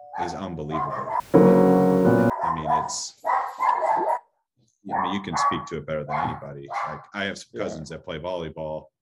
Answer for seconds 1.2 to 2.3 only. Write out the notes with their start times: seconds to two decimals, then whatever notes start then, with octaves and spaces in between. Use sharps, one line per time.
1.34 D2 C#3 F#3 A#3
2.05 A#2 F#3 B3